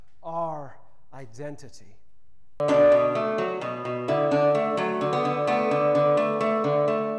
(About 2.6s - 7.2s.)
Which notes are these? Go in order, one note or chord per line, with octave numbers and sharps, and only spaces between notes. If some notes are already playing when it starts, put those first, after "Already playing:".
Already playing: D3
B2 D4
B2
A3
F#3
B2
B2
D3 E4
D3 D4
A3
F#3 A3
D3
B3
D3
A3 B3
D3
D3
A3
A3
D3
A3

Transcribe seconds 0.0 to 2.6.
our identity.